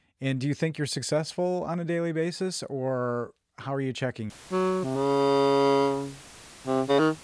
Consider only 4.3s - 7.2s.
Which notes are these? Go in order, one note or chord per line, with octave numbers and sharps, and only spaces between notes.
F#3
C3
C#3
C3
C#3
D#3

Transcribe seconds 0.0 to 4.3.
And do you think you're successful on a daily basis, or how are you checking